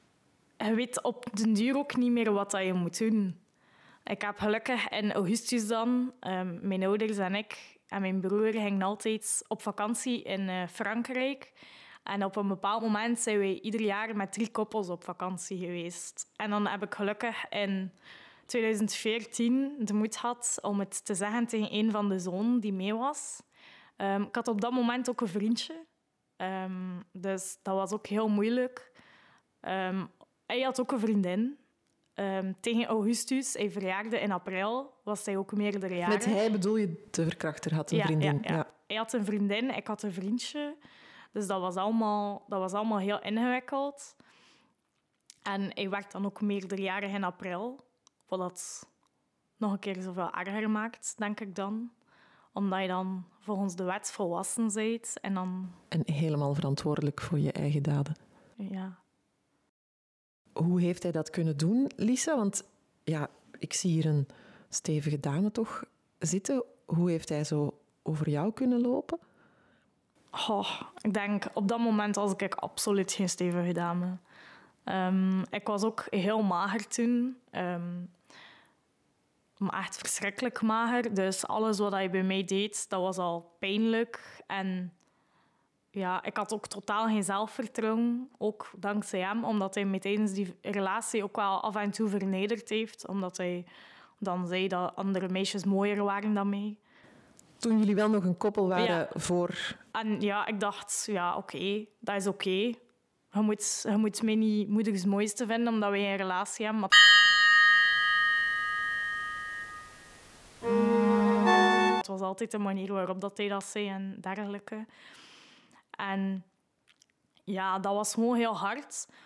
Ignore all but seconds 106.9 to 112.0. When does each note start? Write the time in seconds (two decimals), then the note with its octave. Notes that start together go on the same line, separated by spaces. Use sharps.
106.92 D#6 G#6 A#6 B6 F#7 G7
110.63 G#3 A#3
111.46 F#4 A5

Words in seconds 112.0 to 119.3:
het was altijd de manier waarop dat hij dat zei en dergelijke. En ja, dat was gewoon heel hard,